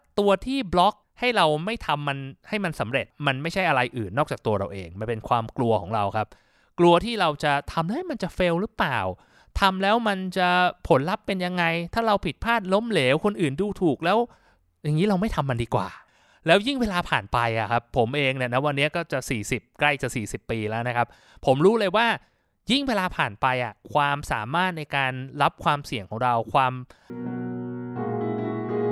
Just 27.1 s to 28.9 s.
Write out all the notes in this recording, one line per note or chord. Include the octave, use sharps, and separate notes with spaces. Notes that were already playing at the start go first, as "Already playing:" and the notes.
Already playing: B2 F#3 A#4
B2 F#3
A#2 G#3 F#4
E4
E4
F#4
A#2 G#3 G#4